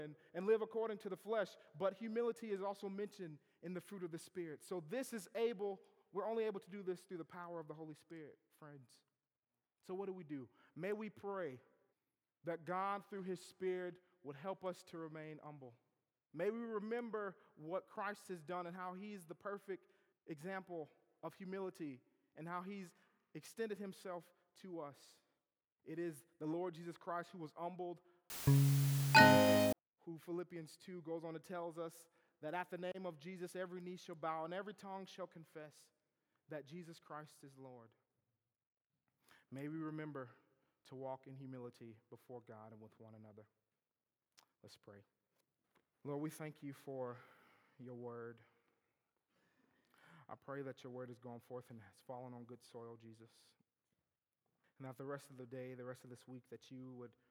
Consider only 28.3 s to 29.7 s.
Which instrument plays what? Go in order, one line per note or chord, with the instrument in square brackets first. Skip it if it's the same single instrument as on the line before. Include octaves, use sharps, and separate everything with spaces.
[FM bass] C#3
[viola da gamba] G#2 C4 D#5 [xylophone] A5 F#6 A#6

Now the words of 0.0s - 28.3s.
and, and live according to the flesh. But humility is also mentioned in the fruit of the Spirit. So this is able, we're only able to do this through the power of the Holy Spirit, friends. So what do we do? May we pray that God, through His Spirit, would help us to remain humble. May we remember what Christ has done and how He's the perfect example of humility and how He's extended Himself to us. It is the Lord Jesus Christ who was humbled,